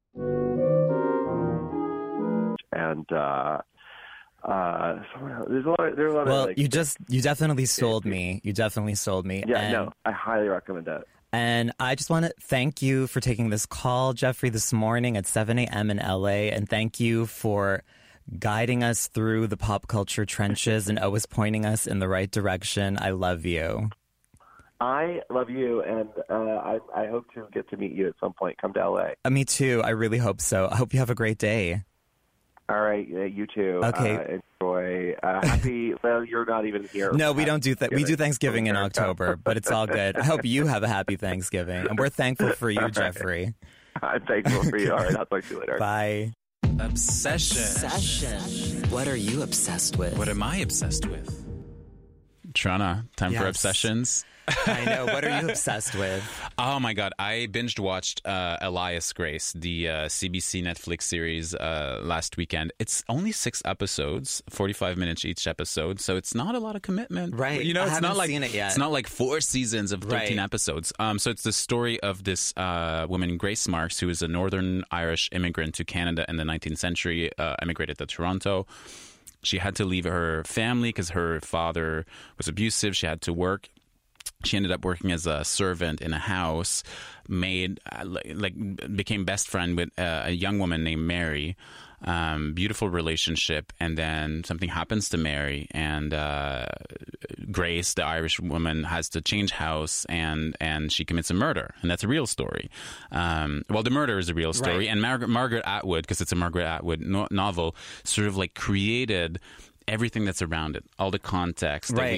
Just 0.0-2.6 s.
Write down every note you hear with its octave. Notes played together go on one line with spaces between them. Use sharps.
G1 B3 F#4
D#3 C5 D5
C4 C#4 F#4 G4 A#4 C5
E2 A#2 D#3
D4 E4 G#4
F3 A3 D4 G#4 A#4 B4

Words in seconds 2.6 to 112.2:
and. Uh, uh. There's a lot. Of, there's a lot Well, of like. you just you definitely sold me. You definitely sold me. yeah, and, no, I highly recommend that. And I just want to thank you for taking this call, Jeffrey, this morning at 7 a.m. in LA. And thank you for guiding us through the pop culture trenches and always pointing us in the right direction. I love you. I love you, and uh, I, I hope to get to meet you at some point. Come to LA. Uh, me too. I really hope so. I hope you have a great day. All right, yeah, you too. Okay. Uh, enjoy. Uh, happy. well, you're not even here. No, we don't do that. We do Thanksgiving in October, but it's all good. I hope you have a happy Thanksgiving. And we're thankful for you, Jeffrey. I'm thankful for you. All right, I'll talk to you later. Bye. Obsession. Obsession. What are you obsessed with? What am I obsessed with? Trina, time for obsessions. I know. What are you obsessed with? Oh my god, I binged watched uh, Alias Grace, the uh, CBC Netflix series uh, last weekend. It's only six episodes, forty five minutes each episode, so it's not a lot of commitment. Right. You know, I it's not like seen it yet. it's not like four seasons of thirteen Right. episodes. Um, so it's the story of this uh, woman, Grace Marks, who is a Northern Irish immigrant to Canada in the nineteenth century, uh, emigrated to Toronto. She had to leave her family because her father was abusive. She had to work she ended up working as a servant in a house made uh, like became best friend with uh, a young woman named mary um, beautiful relationship and then something happens to mary and uh, grace the irish woman has to change house and and she commits a murder and that's a real story um, well the murder is a real story Right. and margaret, margaret atwood because it's a margaret atwood no- novel sort of like created everything that's around it, all the context, Right.